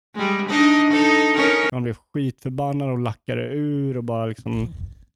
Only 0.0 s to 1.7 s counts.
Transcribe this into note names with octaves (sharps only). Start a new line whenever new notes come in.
G3 G#3
D4 D#4 D#5
D#4 A4
C#4 D#4 A#4